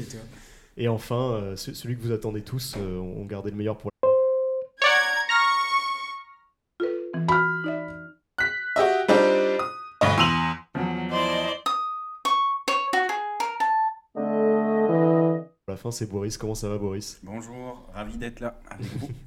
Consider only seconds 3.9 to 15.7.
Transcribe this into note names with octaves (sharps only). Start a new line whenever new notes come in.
C5
C#5 D5 F#5 A#5 G#6
A#5 C#6 F6 A#6
F4 A4 B4
E3 C4
F#4 B5 F6
D#4 D5 E5
F#6 B6
F#4 G4 D#5 E5
G3 C4 D4 D#4 F4 G4
D#6
D2 G2 D#5
E2 C6 E6 D#7 F7 F#7
E2 F3 F#3
E4 C5 D5 D#5 C6
D#6
C#6
C#5
F#4
G#4
A#4
A5
D3 A3 C4 D#5
E3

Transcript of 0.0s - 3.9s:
Et toi? Et enfin, euh, ce- celui que vous attendez tous, euh, on gardait le meilleur pour